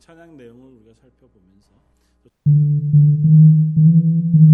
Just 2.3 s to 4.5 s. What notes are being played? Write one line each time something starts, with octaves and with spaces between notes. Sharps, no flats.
D3
D3
D#3
D#3
E3
D#3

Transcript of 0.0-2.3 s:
찬양 내용을 우리가 살펴보면서 또